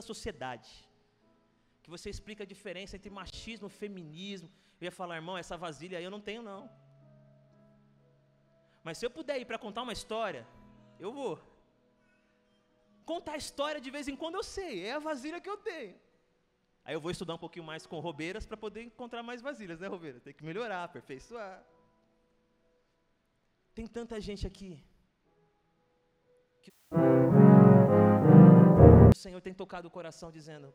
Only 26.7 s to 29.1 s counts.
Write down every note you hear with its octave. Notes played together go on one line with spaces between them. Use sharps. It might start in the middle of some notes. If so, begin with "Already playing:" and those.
C3 E3
A#2 C#3 F#3 G#3
G#2 F3 G#3 C4
B2 D3 D#3 F3 G3
F1 D#2 A2 C#3 A#3 B3